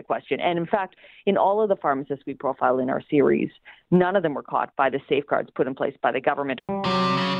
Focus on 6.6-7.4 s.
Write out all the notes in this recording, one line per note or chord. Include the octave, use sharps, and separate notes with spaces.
G3
C3 F#3
C#3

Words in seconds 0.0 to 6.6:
the question. And in fact, in all of the pharmacists we profile in our series, none of them were caught by the safeguards put in place by the government